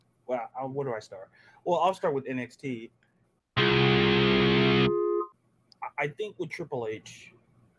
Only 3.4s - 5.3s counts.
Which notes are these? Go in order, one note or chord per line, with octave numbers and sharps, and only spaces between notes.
C2 F4 G#4